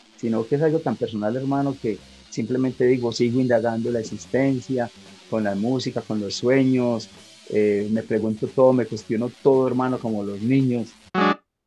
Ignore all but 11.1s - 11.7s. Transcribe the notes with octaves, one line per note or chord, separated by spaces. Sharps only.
F#3 G#3 D4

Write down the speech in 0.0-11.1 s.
sino que es algo tan personal, hermano, que simplemente digo, sigo indagando la existencia, con la música, con los sueños, eh, me pregunto todo, me cuestiono todo, hermano, como los niños,